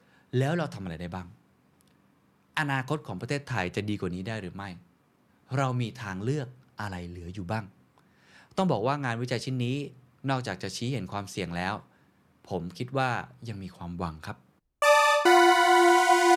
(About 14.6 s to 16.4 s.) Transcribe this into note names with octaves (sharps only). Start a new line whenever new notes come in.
D5 A5 D6 D#6
F4 F#5 B5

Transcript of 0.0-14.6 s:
แล้วเราทำอะไรได้บ้างอนาคตของประเทศไทยจะดีกว่านี้ได้หรือไม่เรามีทางเลือกอะไรเหลืออยู่บ้างต้องบอกว่างานวิจัยชิ้นนี้นอกจากจะชี้เห็นความเสี่ยงแล้วผมคิดว่ายังมีความหวังครับ